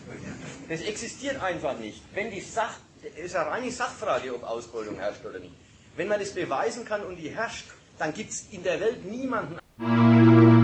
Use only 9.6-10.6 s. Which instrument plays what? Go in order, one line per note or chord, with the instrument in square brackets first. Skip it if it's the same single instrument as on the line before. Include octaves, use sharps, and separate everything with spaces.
[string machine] A#2 A#3 E4